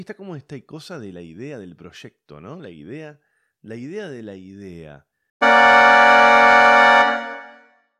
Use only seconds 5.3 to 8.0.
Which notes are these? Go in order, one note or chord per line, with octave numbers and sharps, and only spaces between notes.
A#3 C#4 D5 F#5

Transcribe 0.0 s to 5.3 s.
está como esta cosa de la idea del proyecto, ¿no? La idea, la idea de la idea.